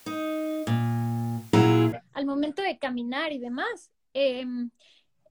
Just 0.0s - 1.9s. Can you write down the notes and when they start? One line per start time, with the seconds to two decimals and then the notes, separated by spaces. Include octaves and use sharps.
0.06 D#4
0.67 A#2
1.53 A#2 F#3 E4 F4 G#4 A#5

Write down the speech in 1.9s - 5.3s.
al momento de caminar y demás, em,